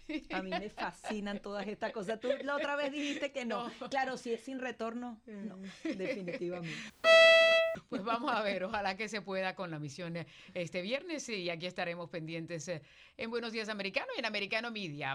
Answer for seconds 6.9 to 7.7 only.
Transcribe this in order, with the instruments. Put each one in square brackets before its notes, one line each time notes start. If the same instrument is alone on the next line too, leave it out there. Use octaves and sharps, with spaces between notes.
[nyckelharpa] E5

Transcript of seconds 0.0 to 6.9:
A mí me fascinan todas estas cosas. Tú la otra vez dijiste que no. Claro, si es sin retorno, no, definitivamente.